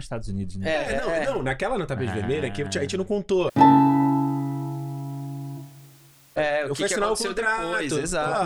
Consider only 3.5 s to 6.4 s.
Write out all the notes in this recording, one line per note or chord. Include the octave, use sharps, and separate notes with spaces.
C#3 E4 A5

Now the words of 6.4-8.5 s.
É, o eu que fui que assinar o contrato. depois, exato.